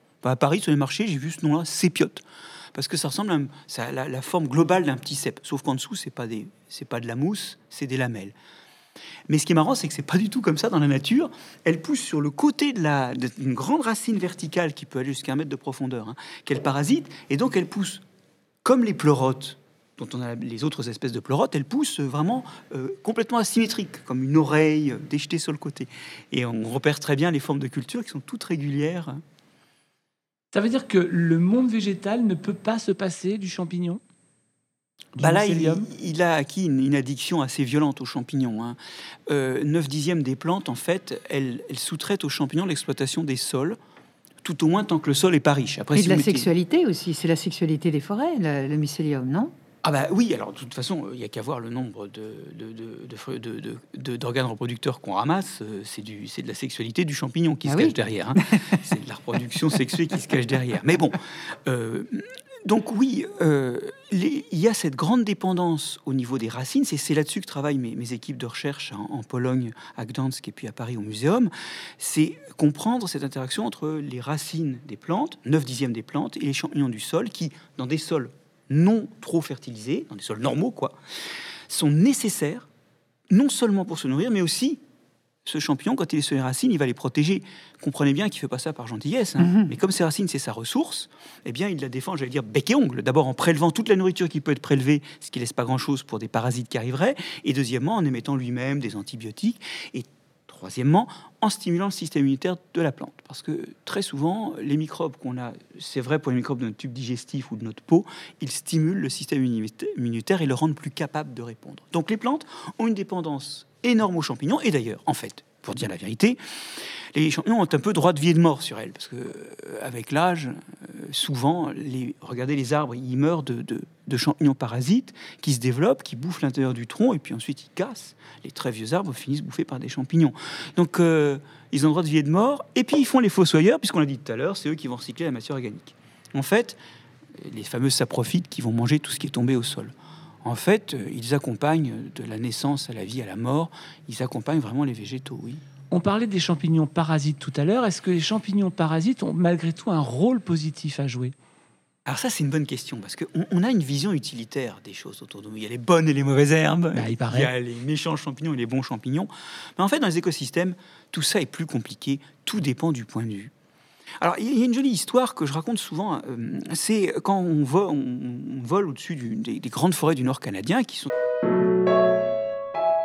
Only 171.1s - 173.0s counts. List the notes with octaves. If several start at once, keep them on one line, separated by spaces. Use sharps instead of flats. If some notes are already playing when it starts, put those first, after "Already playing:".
Already playing: B4 D#5
B2 F#3 A3
C#5 E5
E5 G#5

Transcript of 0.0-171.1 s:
à Paris, sur les marchés, j'ai vu ce nom-là, sépiote parce que ça ressemble à, la, forme globale d'un petit cèpe, sauf qu'en dessous c'est pas pas de la mousse, c'est des lamelles. Mais ce qui est marrant, c'est que c'est pas du tout comme ça dans la nature. Elle pousse sur le côté d'une grande racine verticale qui peut aller jusqu'à un mètre de profondeur, hein, qu'elle parasite, et donc elle pousse comme les pleurotes dont on a les autres espèces de pleurotes, elle pousse vraiment euh, complètement asymétrique, comme une oreille euh, déjetée sur le côté. Et on repère très bien les formes de culture qui sont toutes régulières. Ça veut dire que le monde végétal ne peut pas se passer du champignon bah là, il, a acquis une, addiction assez violente aux champignons. Hein. 9 euh, dixièmes des plantes, en fait, elles, sous-traitent aux champignons l'exploitation des sols, tout au moins tant que le sol est pas riche. Après, Et de la sexualité aussi, c'est la sexualité des forêts, le, mycélium, non? Ah bah oui, alors de toute façon, il n'y a qu'à voir le nombre de, d'organes reproducteurs qu'on ramasse, euh, c'est, du, c'est de la sexualité du champignon qui ah se cache derrière. Hein. c'est de la reproduction sexuée qui se cache derrière. Mais bon, euh, donc oui, euh, il y a cette grande dépendance au niveau des racines. C'est là-dessus que travaillent mes, équipes de recherche en, Pologne, à Gdansk et puis à Paris au Muséum. C'est comprendre cette interaction entre les racines des plantes, 9 dixièmes des plantes, et les champignons du sol qui, dans des sols non trop fertilisés, dans des sols normaux, quoi, sont nécessaires non seulement pour se nourrir, mais aussi ce champignon, quand il est sur les racines, il va les protéger. Comprenez bien qu'il ne fait pas ça par gentillesse, hein. mhm. mais comme ces racines, c'est sa ressource, eh bien, il la défend, j'allais dire, bec et ongle. D'abord en prélevant toute la nourriture qui peut être prélevée, ce qui laisse pas grand-chose pour des parasites qui arriveraient, et deuxièmement, en émettant lui-même des antibiotiques, et troisièmement, en stimulant le système immunitaire de la plante. Parce que très souvent, les microbes qu'on a, c'est vrai pour les microbes de notre tube digestif ou de notre peau, ils stimulent le système immunitaire et le rendent plus capable de répondre. Donc les plantes ont une dépendance énorme aux champignons. Et d'ailleurs, en fait, pour dire la vérité, les champignons ont un peu droit de vie et de mort sur elles, parce que euh, avec l'âge, euh, souvent, les, regardez les arbres, ils meurent de, champignons parasites qui se développent, qui bouffent l'intérieur du tronc, et puis ensuite ils cassent. Les très vieux arbres finissent bouffés par des champignons. Donc euh, ils ont droit de vie et de mort, et puis ils font les fossoyeurs, puisqu'on l'a dit tout à l'heure, c'est eux qui vont recycler la matière organique. En fait, les fameux saprophytes qui vont manger tout ce qui est tombé au sol en fait, euh, ils accompagnent de la naissance à la vie, à la mort, ils accompagnent vraiment les végétaux, oui. On parlait des champignons parasites tout à l'heure. Est-ce que les champignons parasites ont malgré tout un rôle positif à jouer? Alors ça, c'est une bonne question, parce qu'on a une vision utilitaire des choses autour de nous. Il y a les bonnes et les mauvaises herbes, bah, il, y a les méchants champignons et les bons champignons. Mais en fait, dans les écosystèmes, tout ça est plus compliqué, tout dépend du point de vue. Alors, il y a une jolie histoire que je raconte souvent. Euh, c'est quand on, vole au-dessus des, des grandes forêts du nord canadien, qui sont